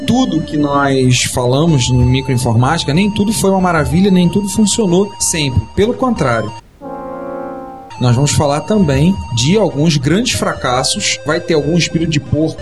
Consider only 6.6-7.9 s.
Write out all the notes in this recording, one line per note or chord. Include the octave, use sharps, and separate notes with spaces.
F3 A#3 C4 C#4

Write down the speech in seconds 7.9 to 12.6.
nós vamos falar também de alguns grandes fracassos. Vai ter algum espírito de porco,